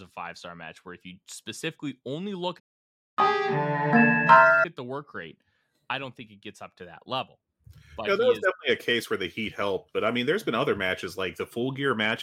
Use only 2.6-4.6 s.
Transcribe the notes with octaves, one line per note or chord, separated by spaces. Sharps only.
G4 G#4 G#5 C#6 D#6
D3 E3
A#3 G#6 A6 E7
E5 A#5 C6 E6 F6 G6 A6